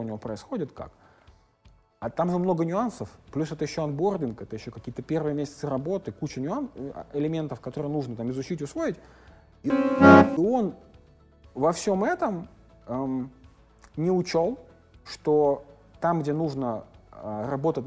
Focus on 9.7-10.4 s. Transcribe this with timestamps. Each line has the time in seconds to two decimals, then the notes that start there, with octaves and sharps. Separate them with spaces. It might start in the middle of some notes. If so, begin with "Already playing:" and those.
Already playing: C4 C#4
10.00 F#2 F3 G#3 C#4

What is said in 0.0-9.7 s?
него происходит, как. А там же много нюансов, плюс это еще анбординг, это еще какие-то первые месяцы работы, куча нюан, э, элементов, которые нужно там изучить, усвоить. И